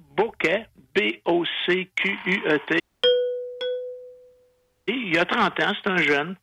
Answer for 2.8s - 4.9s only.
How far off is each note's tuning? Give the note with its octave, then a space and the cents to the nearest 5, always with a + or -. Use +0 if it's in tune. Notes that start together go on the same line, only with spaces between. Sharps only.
B4 +0
B4 +20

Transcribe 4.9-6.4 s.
Il y a 30 ans, c'est un jeune